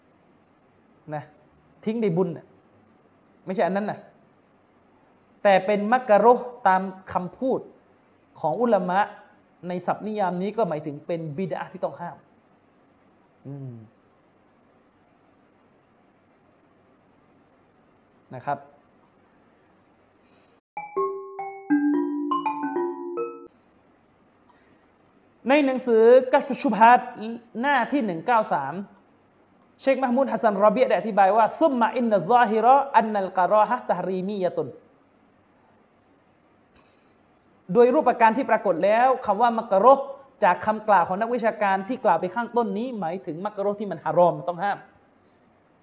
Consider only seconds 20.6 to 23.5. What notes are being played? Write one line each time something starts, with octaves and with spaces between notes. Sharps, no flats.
G#5
G4
G5
D4
F4
C6
A5
C#4
F4
A#4